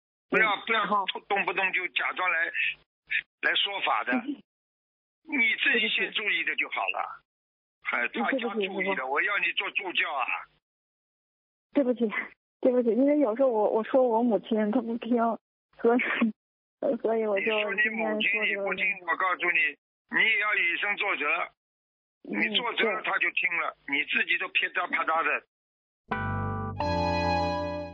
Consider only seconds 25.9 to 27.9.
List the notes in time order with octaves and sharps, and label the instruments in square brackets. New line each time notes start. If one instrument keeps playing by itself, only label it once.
[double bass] G1 [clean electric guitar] A3 G4 B4
[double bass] F2 [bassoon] D4 [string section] G#5 B5 [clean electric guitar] A5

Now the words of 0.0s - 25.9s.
不要不要动不动就假装来来说法的，你自己先注意的就好了，还大家注意的，我要你做助教啊。对不起，对不起，因为有时候我我说我母亲她不听，所以所以我就说你母亲你不听，我告诉你。你也要以身作则，你作则了他就听了，你自己都噼里啪啦的，